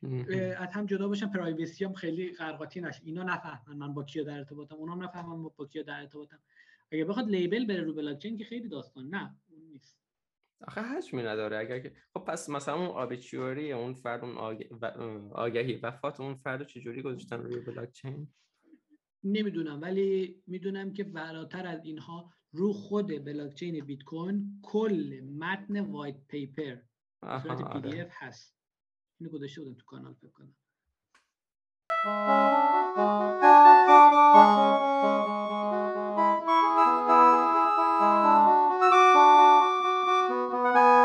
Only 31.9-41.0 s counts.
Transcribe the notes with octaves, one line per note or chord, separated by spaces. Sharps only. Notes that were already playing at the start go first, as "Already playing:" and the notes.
Already playing: E5
G#3
C#4
D4
F#4
G#3
F#4
D4 G#5
F#4 A5
D4 D6
D4 D6
G#3 C#6
C#4
C#4
G#3
G#3
G#3
F#4
G#3
E4 B5
E4
C#6
G#4
E6
B3
E4 E6
G#4
G#4
E4
G#3
D4
F#4
F#4
E6
F#4 D6
D4
F#4
F#4
F#4
F#4
B3
B3
F#5
B3 G#5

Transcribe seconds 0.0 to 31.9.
از هم جدا باشن privacy هم خیلی قروقاطی نشه. اینا نفهمن من با کیا در ارتباطم. اونا نفهمن با کیا در ارتباطم. اگه بخواد label بره رو بلاکچین که خیلی داستان. نه اون نیست. آخه حجمی نداره. اگر که خب پس مثلا اون obituary اون فرد اون آگهی وفات اون فرد چجوری گذاشتن روی بلاک چین نمی‌دونم ولی می‌دونم که فراتر از اینها رو خود بلاک چین بیت کوین کل متن white paper. صورت PDF هست. اینو گذاشته بودم تو کانال فکر کنم.